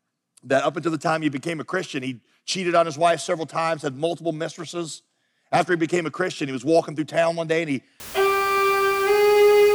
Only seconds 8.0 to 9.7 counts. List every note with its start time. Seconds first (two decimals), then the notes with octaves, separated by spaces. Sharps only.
8.15 G4
9.07 G#4